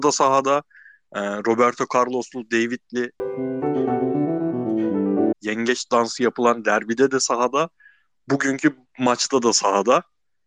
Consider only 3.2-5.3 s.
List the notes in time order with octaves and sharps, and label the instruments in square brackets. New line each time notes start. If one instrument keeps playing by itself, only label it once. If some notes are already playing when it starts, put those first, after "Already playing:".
Already playing: [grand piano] G4 B4 C5
[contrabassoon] C3
[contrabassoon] D3 [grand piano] F#4 A4
[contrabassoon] C3 [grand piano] G4
[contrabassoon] B2 [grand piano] F#4 A4
[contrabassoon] C3
D3
E3
E3
B2
A2
[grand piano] B4
[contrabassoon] G2 [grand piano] A4
[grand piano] G4
[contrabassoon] A2 [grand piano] D4 F#4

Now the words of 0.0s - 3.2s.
da sahada Roberto Carlos'lu David'li